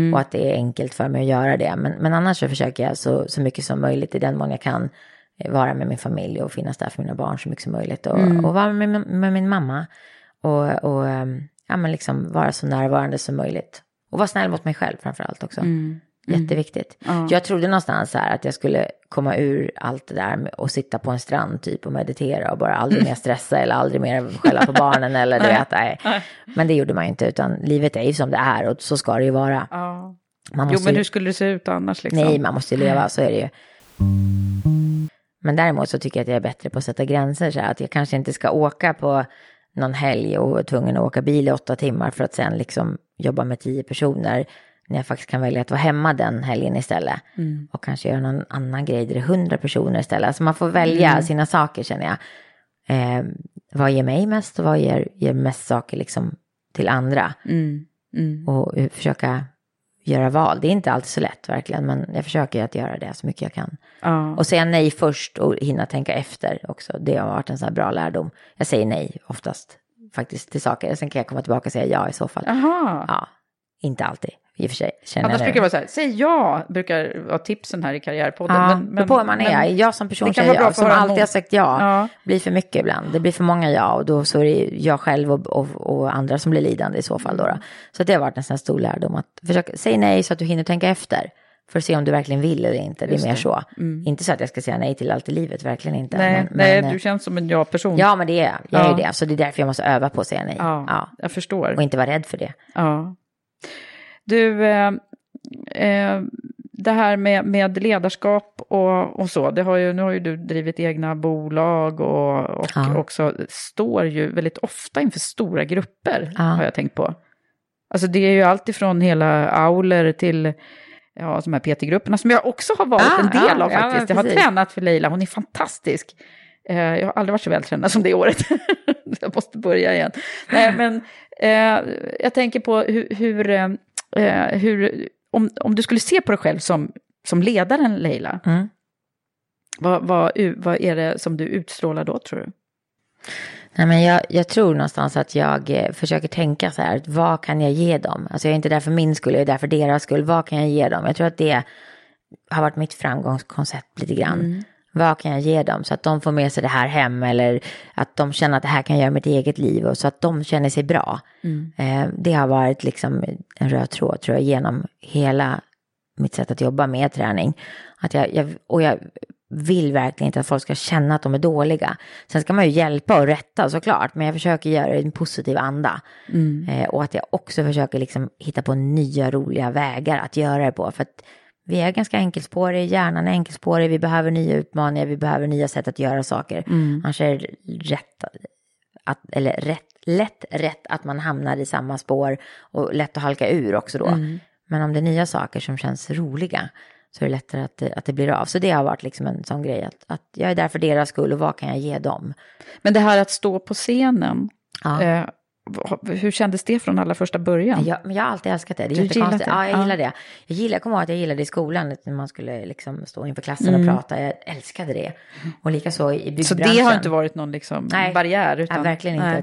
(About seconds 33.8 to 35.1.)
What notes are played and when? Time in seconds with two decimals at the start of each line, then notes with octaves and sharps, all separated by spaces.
34.01 G2
34.65 D#3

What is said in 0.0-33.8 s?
Och att det är enkelt för mig att göra det. Men, men annars så försöker jag så, så mycket som möjligt i den mån jag kan eh, vara med min familj och finnas där för mina barn så mycket som möjligt. Och, och vara med, med min mamma. Och, och ehm, ja, men liksom vara så närvarande som möjligt. Och vara snäll mot mig själv framför allt också. Jätteviktigt. Jag trodde någonstans så här att jag skulle komma ur allt det där och sitta på en strand typ och meditera och bara aldrig mer stressa eller aldrig mer skälla på barnen eller du vet, nej. Men det gjorde man ju inte utan livet är ju som det är och så ska det ju vara. Ja. Man Jo, måste men ju- hur skulle det se ut annars? Liksom? Nej, man måste ju leva, så är det ju.